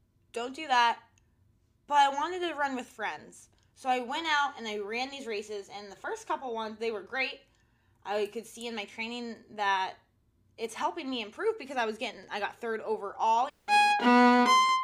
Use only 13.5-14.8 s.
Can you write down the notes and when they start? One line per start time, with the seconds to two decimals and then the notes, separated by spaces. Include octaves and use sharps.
13.69 G#5
14.02 B3
14.47 C6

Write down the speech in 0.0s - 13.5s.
don't do that. But I wanted to run with friends. So I went out and I ran these races, and the first couple ones, they were great. I could see in my training that it's helping me improve because I was getting I got third overall.